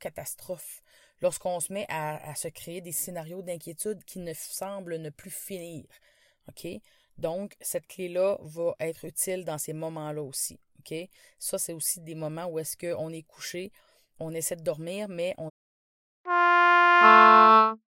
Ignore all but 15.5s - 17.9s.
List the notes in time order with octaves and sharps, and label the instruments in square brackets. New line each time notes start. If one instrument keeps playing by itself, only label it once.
[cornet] F4
[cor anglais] A3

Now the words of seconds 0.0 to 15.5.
catastrophes, lorsqu'on se met à, se créer des scénarios d'inquiétude qui ne semblent ne plus finir, ok? Donc, cette clé-là va être utile dans ces moments-là aussi, ok? Ça, c'est aussi des moments où est-ce qu'on est couché, on essaie de dormir, mais on